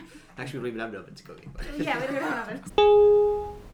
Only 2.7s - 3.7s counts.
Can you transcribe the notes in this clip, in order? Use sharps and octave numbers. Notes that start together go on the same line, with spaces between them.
G#4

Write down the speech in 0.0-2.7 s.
Actually, we don't even have an oven to cook it. But. Yeah, we don't have an oven.